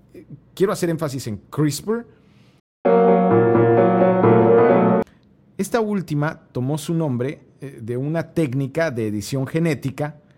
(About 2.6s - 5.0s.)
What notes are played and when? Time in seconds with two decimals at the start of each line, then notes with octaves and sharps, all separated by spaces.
2.85 F#3 A#3
3.08 F#3
3.31 A#2
3.55 A#2
3.77 F#3
4.00 F#3
4.23 A#2 A3
4.41 A#3
4.46 A#2
4.58 B2 B3
4.69 F#3
4.75 A3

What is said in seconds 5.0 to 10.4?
Esta última tomó su nombre de una técnica de edición genética